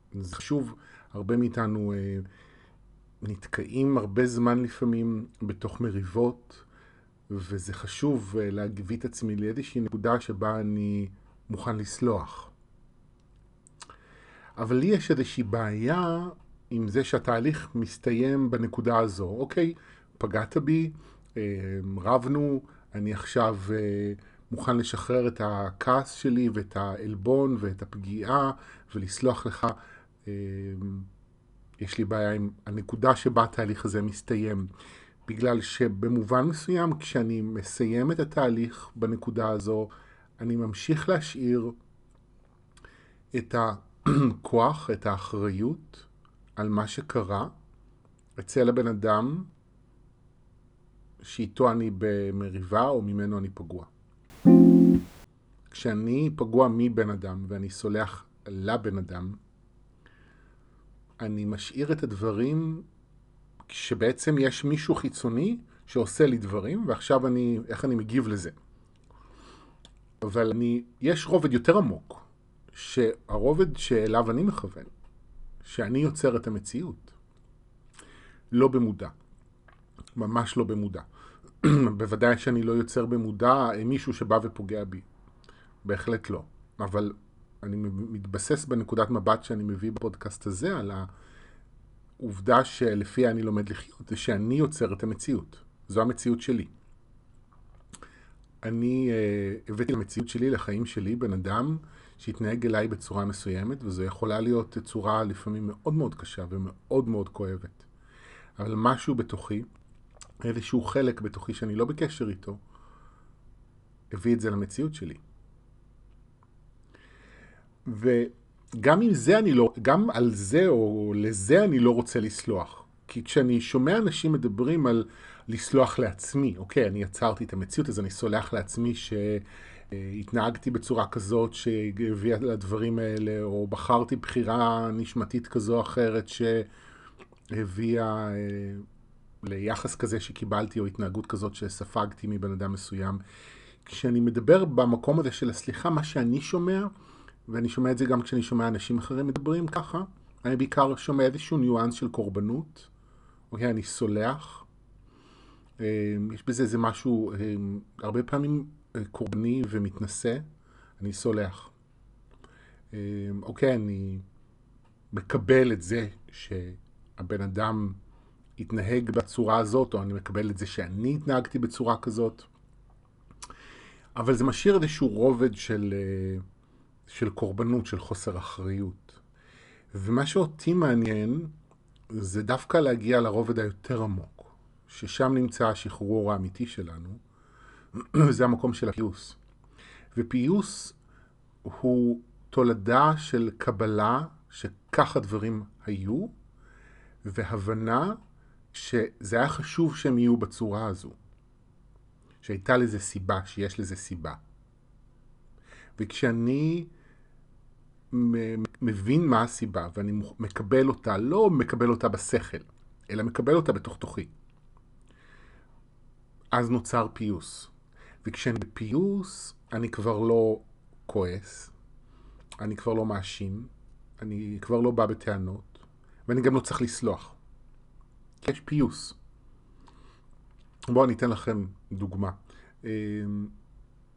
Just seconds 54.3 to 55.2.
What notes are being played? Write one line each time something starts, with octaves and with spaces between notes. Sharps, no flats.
F3 A3 C4 C#4 D#4 F4